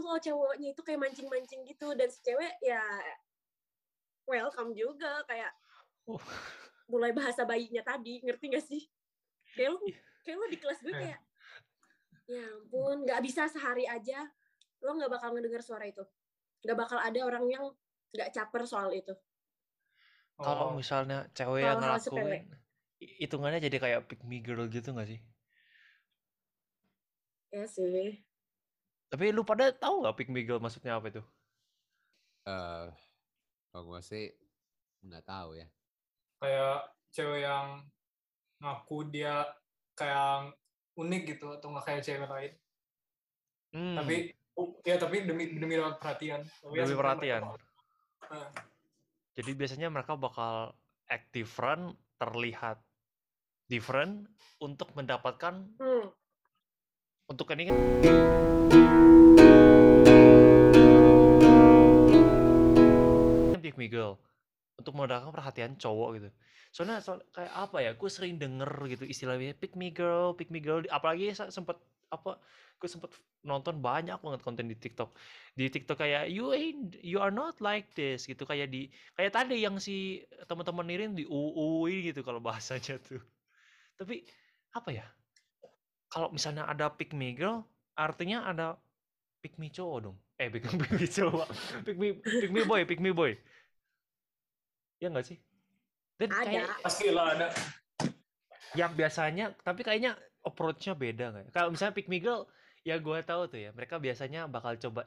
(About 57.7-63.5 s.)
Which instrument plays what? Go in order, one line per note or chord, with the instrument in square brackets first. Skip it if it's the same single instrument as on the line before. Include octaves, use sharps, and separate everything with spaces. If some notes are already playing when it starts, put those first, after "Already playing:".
Already playing: [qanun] B2 F#3 C#4
E3 B3 E4 A#4
E3 B3 E4 A#4
B2 G#3 D#4 F#4
B2 G#3 D#4 F#4
B2 A#3 D#4
B2 A#3 D#4
G#3 B3 E4
G#3 B3 E4